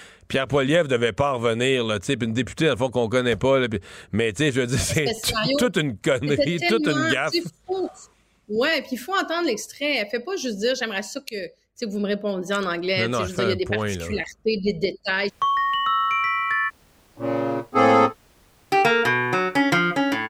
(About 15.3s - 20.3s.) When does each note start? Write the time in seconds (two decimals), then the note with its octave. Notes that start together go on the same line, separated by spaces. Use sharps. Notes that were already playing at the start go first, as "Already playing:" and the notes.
15.42 C#6
15.57 A#6
15.73 F#7
15.86 E6
16.11 D7
16.24 B6
16.51 A6
17.18 A#2 C#3
17.75 A2 A#3 C4 G#4 A4
18.72 G4
18.85 A#3
19.05 B2
19.33 F#3
19.55 C#4
19.72 F3
19.96 C#4
20.12 A2